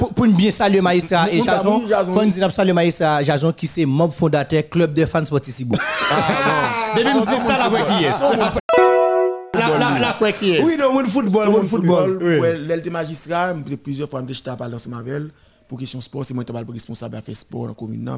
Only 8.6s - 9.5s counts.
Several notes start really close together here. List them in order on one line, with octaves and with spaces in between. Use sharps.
E5 B4 F#4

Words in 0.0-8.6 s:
pour, pour bien saluer Maïstra et Jason, faut dire saluer Maïstra Jason qui c'est membre fondateur club de fans sportifs Sibou. Ah, Depuis me dire ça la quoi qui est.